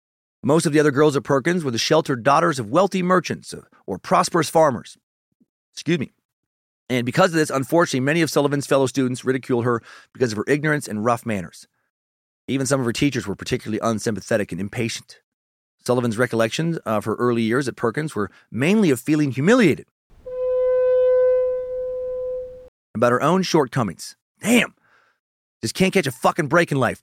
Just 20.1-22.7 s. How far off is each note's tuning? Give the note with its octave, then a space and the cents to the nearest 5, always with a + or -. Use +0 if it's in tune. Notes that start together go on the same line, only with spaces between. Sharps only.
B4 +45
B4 +45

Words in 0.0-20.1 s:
Most of the other girls at Perkins were the sheltered daughters of wealthy merchants uh, or prosperous farmers. Excuse me. And because of this, unfortunately, many of Sullivan's fellow students ridiculed her because of her ignorance and rough manners. Even some of her teachers were particularly unsympathetic and impatient. Sullivan's recollections of her early years at Perkins were mainly of feeling humiliated